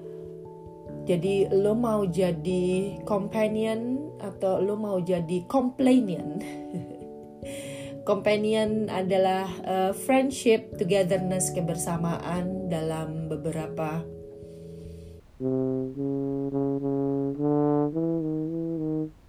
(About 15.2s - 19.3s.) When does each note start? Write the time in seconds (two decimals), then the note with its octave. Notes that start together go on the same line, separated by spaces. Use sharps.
15.40 C3
15.96 C#3
16.52 C#3
16.81 C#3
17.37 D3
17.94 E3
18.22 D#3
18.50 E3
18.78 D#3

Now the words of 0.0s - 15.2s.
Jadi lo mau jadi companion atau lo mau jadi companion? companion adalah uh, friendship, togetherness, kebersamaan dalam beberapa